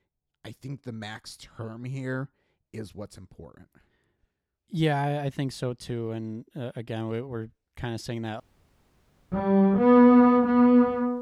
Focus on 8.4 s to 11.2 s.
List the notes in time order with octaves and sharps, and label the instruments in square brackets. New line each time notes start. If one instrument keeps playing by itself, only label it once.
[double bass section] G3
B3
B3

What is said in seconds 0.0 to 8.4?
I think the max term here is what's important. Yeah, I, I think so too and uh, again we, we're kind of saying that